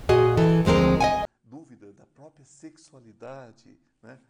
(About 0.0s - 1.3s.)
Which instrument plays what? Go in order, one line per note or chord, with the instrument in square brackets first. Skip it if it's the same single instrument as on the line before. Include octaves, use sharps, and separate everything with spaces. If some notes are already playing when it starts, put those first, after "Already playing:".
[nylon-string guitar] A#2 F#4 G#4 D#5
E3 A4
D2 F3 G#3 C4 A#4
D#5 F#5 G#5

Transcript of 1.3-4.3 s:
dúvida da própria sexualidade, né?